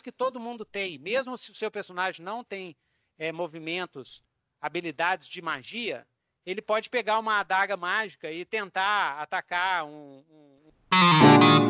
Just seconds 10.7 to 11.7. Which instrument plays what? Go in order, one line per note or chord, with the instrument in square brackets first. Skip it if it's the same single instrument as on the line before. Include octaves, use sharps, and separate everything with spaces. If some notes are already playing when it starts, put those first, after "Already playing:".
[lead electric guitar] F#3
F3
D#3
[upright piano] A#2 G#3 D4 F#4 [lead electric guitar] D3
[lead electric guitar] D#3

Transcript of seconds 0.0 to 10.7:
que todo mundo tem, mesmo se o seu personagem não tem é, movimentos habilidades de magia, ele pode pegar uma adaga mágica e tentar atacar um, um,